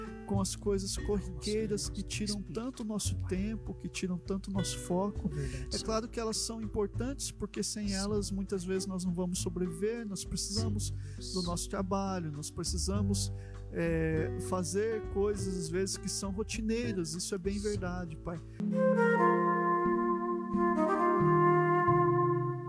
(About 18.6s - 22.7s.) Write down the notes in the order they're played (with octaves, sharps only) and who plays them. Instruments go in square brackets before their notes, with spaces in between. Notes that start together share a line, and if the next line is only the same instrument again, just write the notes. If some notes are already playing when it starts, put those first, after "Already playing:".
Already playing: [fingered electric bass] F3 G#3
[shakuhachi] C5
A#4
F4
[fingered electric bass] G3 A#3
[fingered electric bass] G3 A#3 [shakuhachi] F4
[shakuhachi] D#4
G4
F4
[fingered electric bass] D#3 G3
C3 D#3